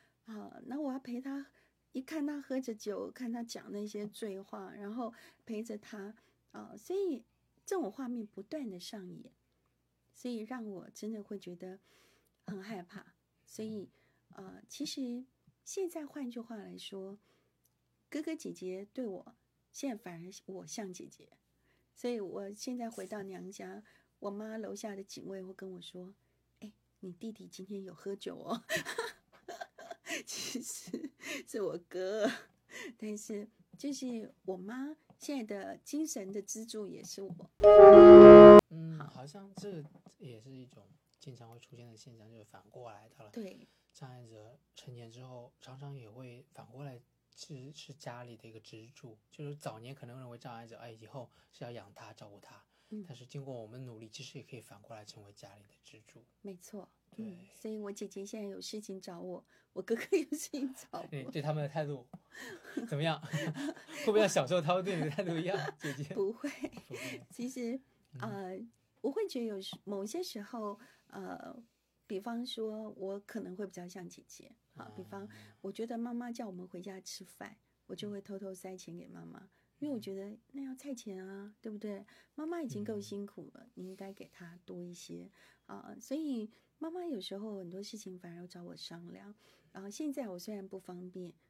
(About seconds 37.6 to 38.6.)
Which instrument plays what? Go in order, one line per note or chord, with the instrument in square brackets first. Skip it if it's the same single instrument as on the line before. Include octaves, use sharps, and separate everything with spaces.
[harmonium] G#4 [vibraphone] D#5
[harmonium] G4
[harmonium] G#3 G#4 [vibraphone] F4
[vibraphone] D#5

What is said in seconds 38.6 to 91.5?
嗯，好像这也是一种经常会出现的现象，就是反过来的了。对。障碍者成年之后，常常也会反过来是是家里的一个支柱。就是早年可能认为障碍者，哎，以后是要养他、照顾他。嗯。但是经过我们努力，其实也可以反过来成为家里的支柱。没错。对。所以我姐姐现在有事情找我，我哥哥有事情找我。对，对他们的态度怎么样？会不会像小时候他们对你的态度一样？姐姐不会。其实，呃，我会觉得有时某些时候，呃。比方说，我可能会比较像姐姐啊。比方，我觉得妈妈叫我们回家吃饭，我就会偷偷塞钱给妈妈，因为我觉得那要菜钱啊，对不对？妈妈已经够辛苦了，你应该给她多一些啊。所以妈妈有时候很多事情反而要找我商量。然后现在我虽然不方便，